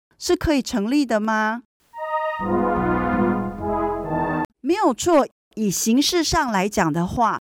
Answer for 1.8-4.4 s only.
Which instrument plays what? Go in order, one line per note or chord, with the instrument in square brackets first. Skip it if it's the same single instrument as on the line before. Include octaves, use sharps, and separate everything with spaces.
[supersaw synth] D#5 A#5
[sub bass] D#1 [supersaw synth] G#2 B3 F4 [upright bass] G3
[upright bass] B1 F#3
A#1 G3
[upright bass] F1 [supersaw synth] G#3 E4 G#4
[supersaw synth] E2 D#3 A5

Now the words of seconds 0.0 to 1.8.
是可以成立的吗？